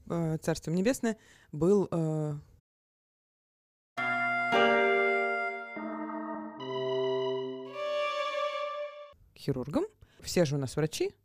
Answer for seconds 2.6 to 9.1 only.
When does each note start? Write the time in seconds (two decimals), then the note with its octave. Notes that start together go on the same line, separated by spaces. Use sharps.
3.98 B2 F5
4.52 A#3 G4 D5
5.76 A3 D#4
6.60 C3 B5
7.72 C#5 D5